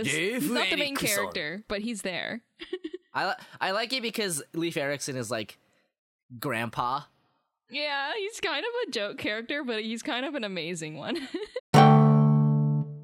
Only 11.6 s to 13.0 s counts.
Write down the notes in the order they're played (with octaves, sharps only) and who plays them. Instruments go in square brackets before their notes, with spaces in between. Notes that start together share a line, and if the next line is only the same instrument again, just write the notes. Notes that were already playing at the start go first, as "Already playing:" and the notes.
[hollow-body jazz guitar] D3 A3 G5